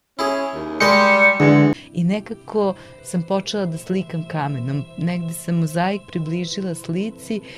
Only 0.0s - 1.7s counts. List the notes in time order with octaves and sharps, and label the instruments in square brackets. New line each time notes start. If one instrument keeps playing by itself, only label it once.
[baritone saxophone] C#4 [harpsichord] E4 G#4
[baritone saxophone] D#2
[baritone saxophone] G3 [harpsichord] G#3 A#4 C6 [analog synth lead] G6 [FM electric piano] C#7
[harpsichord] E2 [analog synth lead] D3 [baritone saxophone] G#3